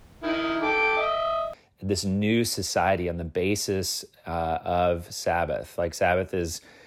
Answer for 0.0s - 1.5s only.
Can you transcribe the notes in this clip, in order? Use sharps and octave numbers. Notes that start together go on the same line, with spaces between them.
D#3 D#4 E4
A4 G5 D6
D#5 E5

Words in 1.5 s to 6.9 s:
this new society on the basis uh, of Sabbath. Like Sabbath is